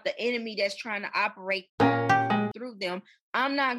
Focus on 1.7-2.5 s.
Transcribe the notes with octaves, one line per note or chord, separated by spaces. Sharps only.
A#2 A#3 C#4 A#4
G4
G#3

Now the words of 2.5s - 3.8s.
through them. I'm not